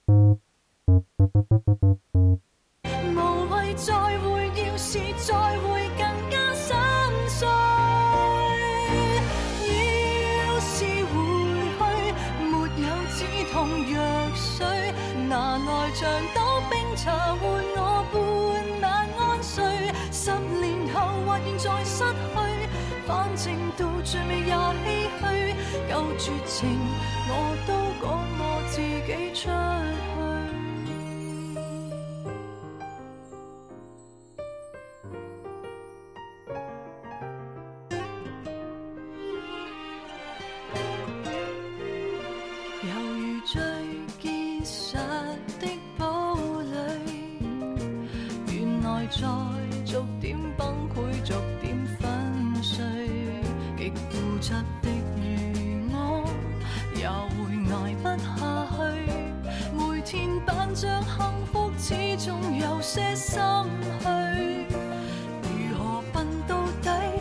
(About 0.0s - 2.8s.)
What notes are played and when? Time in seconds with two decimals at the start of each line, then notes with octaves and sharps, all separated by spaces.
0.08 G#2
0.88 F#2
1.20 G2
1.35 G#2
1.51 A2
1.67 G#2
1.83 G2
2.15 F#2